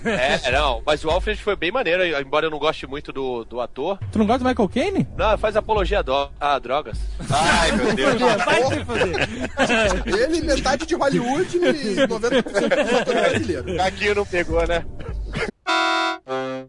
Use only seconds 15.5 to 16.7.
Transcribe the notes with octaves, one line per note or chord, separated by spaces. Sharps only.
E4 F#4 D#5 F5
C3